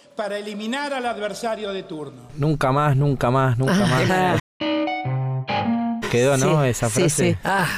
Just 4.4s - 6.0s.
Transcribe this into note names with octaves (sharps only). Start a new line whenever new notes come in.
D#4 D5
F#5
C3
G#2 G#3 A#4 D5 G5 G#5
A#3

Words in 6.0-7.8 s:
Nos quedó, ¿no? sí, Esa sí, frase. Sí, Ah.